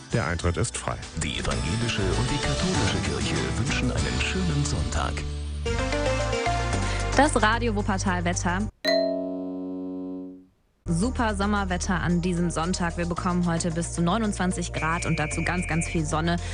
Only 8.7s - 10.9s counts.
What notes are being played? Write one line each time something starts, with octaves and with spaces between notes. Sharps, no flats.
F#2 D#5 E5